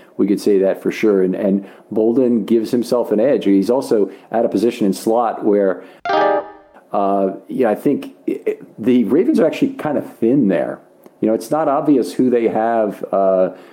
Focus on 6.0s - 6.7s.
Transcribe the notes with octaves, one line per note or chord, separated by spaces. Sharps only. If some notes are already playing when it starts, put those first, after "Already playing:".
D#4 G4 G#4 D5 F5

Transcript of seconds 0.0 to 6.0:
we could say that for sure. And and Bolden gives himself an edge. He's also at a position in slot where,